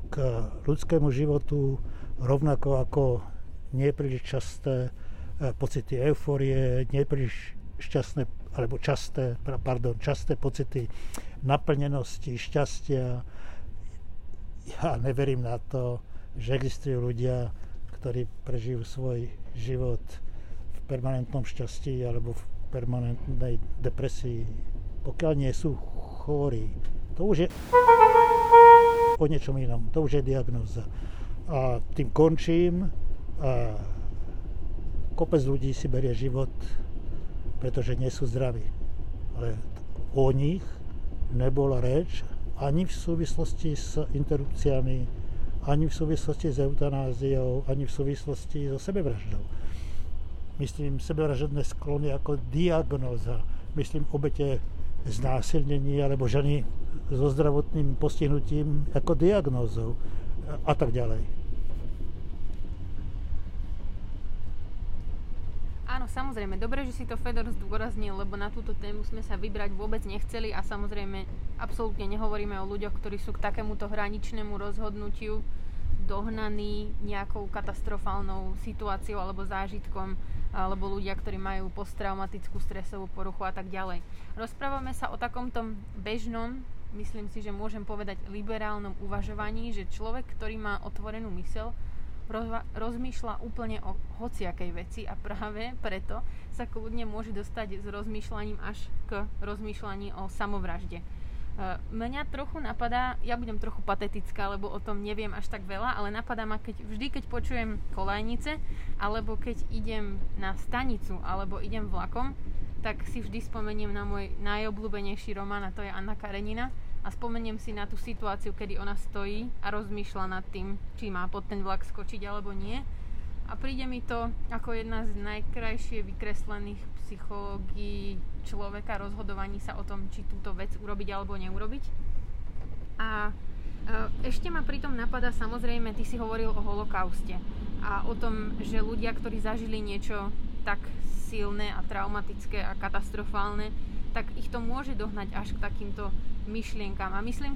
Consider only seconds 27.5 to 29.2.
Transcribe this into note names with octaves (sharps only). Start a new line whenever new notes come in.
B4
A#4
A4
A#4
A#4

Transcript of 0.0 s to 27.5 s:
k ľudskému životu rovnako ako nepríliš časté e, pocity euforie, nepríliš šťastné, alebo časté, pardon, časté pocity naplnenosti, šťastia. Ja neverím na to, že existujú ľudia, ktorí prežijú svoj život permanentnom šťastí alebo v permanentnej depresii, pokiaľ nie sú chorí. To už je